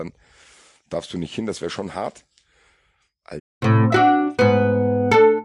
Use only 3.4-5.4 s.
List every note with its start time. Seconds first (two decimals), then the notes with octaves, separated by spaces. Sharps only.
3.62 A2 C3
3.92 D4 F#4 E5
4.39 G#2 B3
5.11 D4 A4